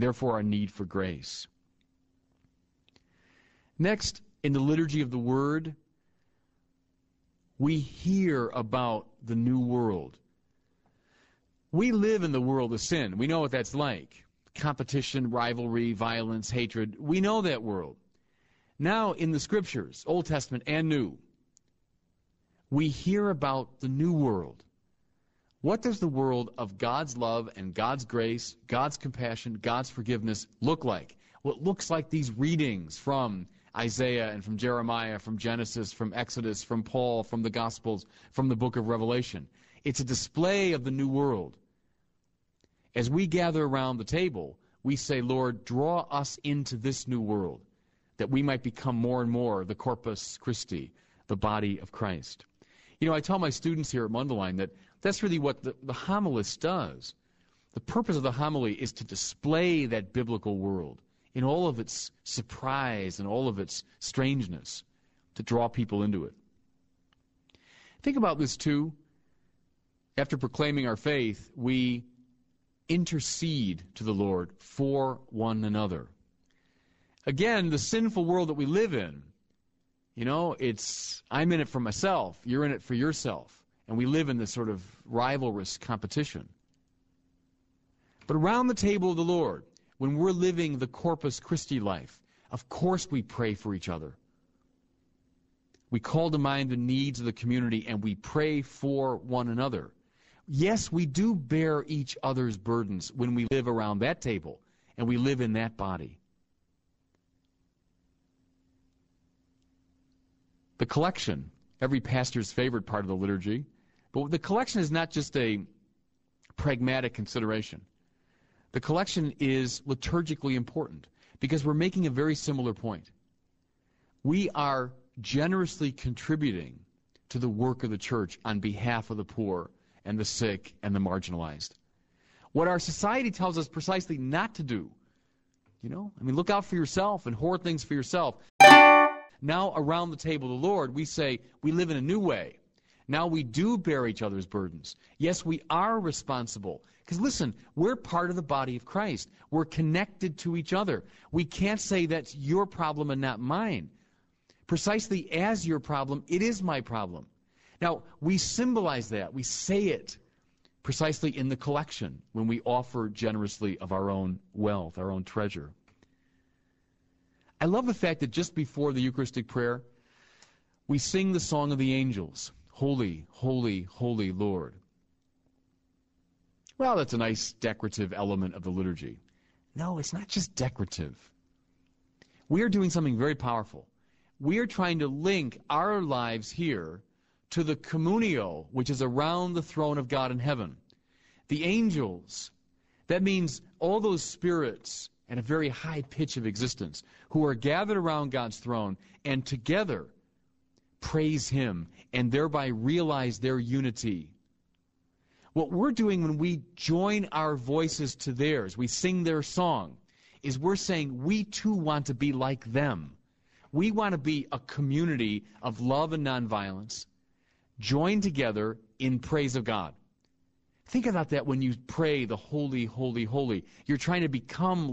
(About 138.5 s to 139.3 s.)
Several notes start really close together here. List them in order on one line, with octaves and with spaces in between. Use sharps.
G5 D5 F#4 D4